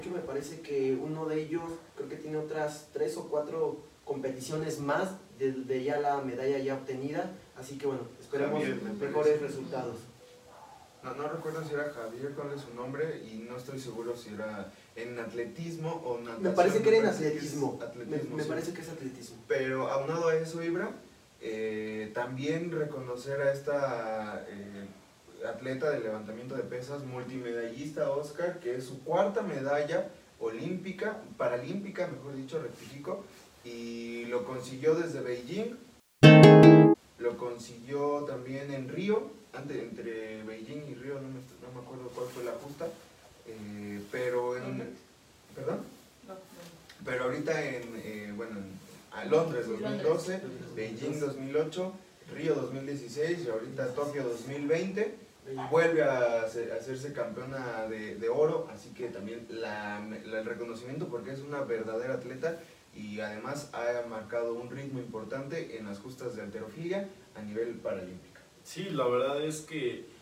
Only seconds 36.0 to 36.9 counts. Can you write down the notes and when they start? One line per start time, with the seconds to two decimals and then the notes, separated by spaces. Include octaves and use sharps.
36.23 D#3 A3 C4 A4
36.43 G#4
36.63 E4